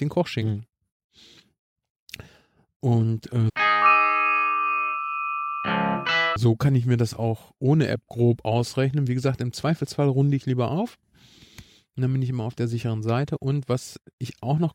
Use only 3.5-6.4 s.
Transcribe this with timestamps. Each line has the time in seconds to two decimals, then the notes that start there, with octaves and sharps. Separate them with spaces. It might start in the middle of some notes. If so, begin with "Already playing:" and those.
3.57 D#4 G#4
3.82 D6 E6 D#7
5.65 C#2 F3
6.07 B4 E5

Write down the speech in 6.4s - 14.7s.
so kann ich mir das auch ohne App grob ausrechnen. Wie gesagt, im Zweifelsfall runde ich lieber auf. Und dann bin ich immer auf der sicheren Seite. Und was ich auch noch